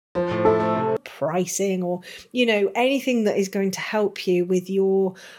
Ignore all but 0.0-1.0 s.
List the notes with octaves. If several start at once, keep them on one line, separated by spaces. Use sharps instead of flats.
F3 C5
A2
E4 A4
A3
C3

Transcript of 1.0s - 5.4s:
pricing, or, you know, anything that is going to help you with your